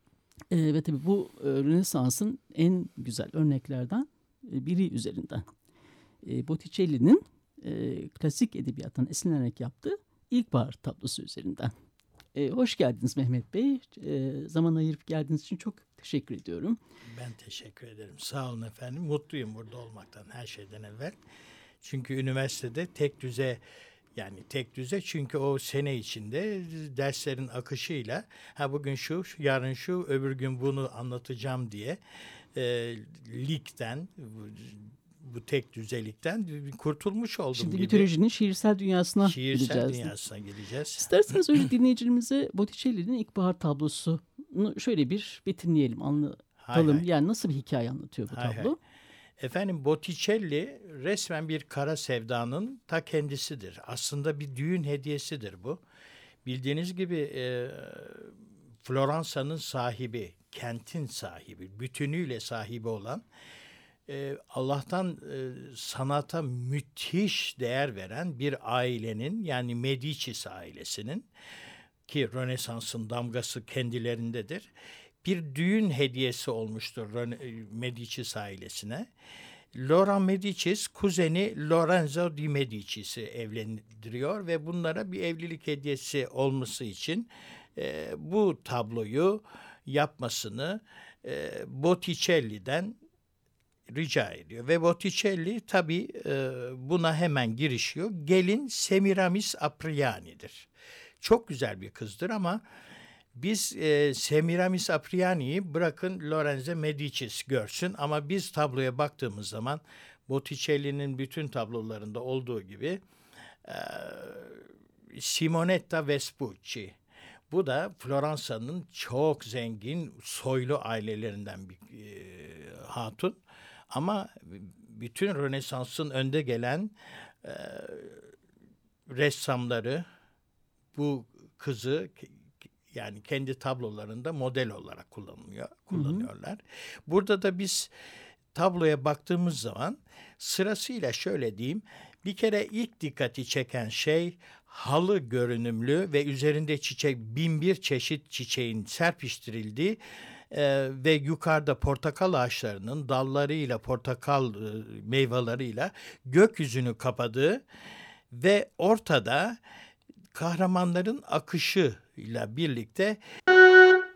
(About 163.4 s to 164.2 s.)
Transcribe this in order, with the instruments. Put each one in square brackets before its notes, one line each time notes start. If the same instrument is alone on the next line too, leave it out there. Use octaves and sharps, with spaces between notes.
[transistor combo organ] F#4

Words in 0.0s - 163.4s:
E, ve tabii bu e, Rönesans'ın en güzel örneklerden e, biri üzerinden. E, Botticelli'nin e, klasik edebiyattan esinlenerek yaptığı ilkbahar tablosu üzerinden. E, hoş geldiniz Mehmet Bey. E, zaman ayırıp geldiğiniz için çok teşekkür ediyorum. Ben teşekkür ederim. Sağ olun efendim. Mutluyum burada olmaktan her şeyden evvel. Çünkü üniversitede tek düze yani tek düze çünkü o sene içinde derslerin akışıyla ha bugün şu, yarın şu, öbür gün bunu anlatacağım diye e, ligden bu tek düzelikten kurtulmuş oldum Şimdi gibi. mitolojinin şiirsel dünyasına şiirsel gideceğiz. dünyasına gideceğiz. İsterseniz önce dinleyicilerimize Botticelli'nin ilkbahar tablosunu şöyle bir betimleyelim, anlatalım. Hay hay. Yani nasıl bir hikaye anlatıyor bu hay tablo? Hay. Efendim Botticelli resmen bir kara sevdanın ta kendisidir. Aslında bir düğün hediyesidir bu. Bildiğiniz gibi e, Floransa'nın sahibi, kentin sahibi, bütünüyle sahibi olan e, Allah'tan e, sanata müthiş değer veren bir ailenin yani Medici ailesinin ki Rönesans'ın damgası kendilerindedir. Bir düğün hediyesi olmuştur Medici ailesine. Laura Medicis kuzeni Lorenzo di Medici'si evlendiriyor ve bunlara bir evlilik hediyesi olması için e, bu tabloyu yapmasını e, Botticelli'den rica ediyor. Ve Botticelli tabi e, buna hemen girişiyor. Gelin Semiramis Apriani'dir. Çok güzel bir kızdır ama biz e, Semiramis Apriani'yi bırakın Lorenzo Medicis görsün ama biz tabloya baktığımız zaman Botticelli'nin bütün tablolarında olduğu gibi e, Simonetta Vespucci bu da Floransa'nın çok zengin soylu ailelerinden bir e, hatun. Ama bütün Rönesans'ın önde gelen e, ressamları bu kızı yani kendi tablolarında model olarak kullanılıyor, kullanıyorlar. Hı hı. Burada da biz tabloya baktığımız zaman sırasıyla şöyle diyeyim. Bir kere ilk dikkati çeken şey halı görünümlü ve üzerinde çiçek bin bir çeşit çiçeğin serpiştirildiği e, ve yukarıda portakal ağaçlarının dallarıyla portakal e, meyveleriyle gökyüzünü kapadığı ve ortada kahramanların akışıyla birlikte